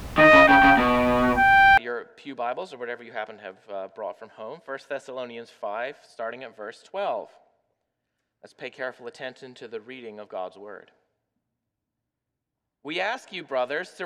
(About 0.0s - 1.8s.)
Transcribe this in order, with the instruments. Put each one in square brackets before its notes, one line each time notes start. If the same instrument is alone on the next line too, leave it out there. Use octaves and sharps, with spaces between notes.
[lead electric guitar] D#3 [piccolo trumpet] D#5
[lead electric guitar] C#3
[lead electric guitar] C#3 [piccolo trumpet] G5
[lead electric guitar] C#3
B2
[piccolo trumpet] G5